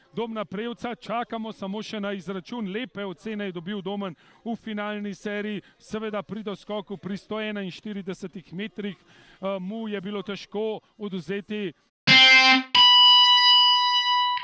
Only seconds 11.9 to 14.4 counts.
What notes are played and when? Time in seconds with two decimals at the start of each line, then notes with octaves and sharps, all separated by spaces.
12.09 C4
12.76 B5